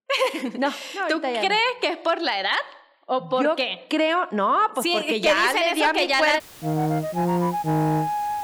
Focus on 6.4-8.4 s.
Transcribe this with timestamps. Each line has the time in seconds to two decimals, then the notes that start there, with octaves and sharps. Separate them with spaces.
6.63 D#3 F5
6.76 F#5
6.89 F5
7.02 D#5
7.14 F3 G#5
7.27 A#5
7.41 B5
7.53 G#5
7.65 D#3 G#5